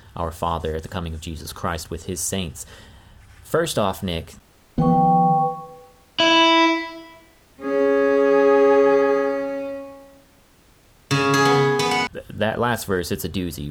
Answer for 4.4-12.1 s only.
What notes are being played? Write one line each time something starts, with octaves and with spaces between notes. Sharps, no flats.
D#3 F3 B3 B4 G5 C#6
E4
C#4 G#4
C#3
G#4
B3
B3
F#5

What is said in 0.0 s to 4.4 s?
our Father at the coming of Jesus Christ with his saints. First off, Nick,